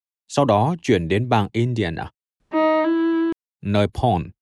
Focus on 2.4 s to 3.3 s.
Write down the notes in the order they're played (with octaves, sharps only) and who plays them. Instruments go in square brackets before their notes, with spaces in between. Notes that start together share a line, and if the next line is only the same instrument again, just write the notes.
[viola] D#4
E4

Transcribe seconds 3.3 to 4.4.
nơi Paul